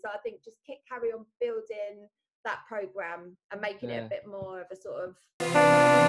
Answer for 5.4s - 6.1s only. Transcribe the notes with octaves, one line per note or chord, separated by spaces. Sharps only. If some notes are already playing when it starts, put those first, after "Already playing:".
Already playing: C3 E3 B3 F4
D4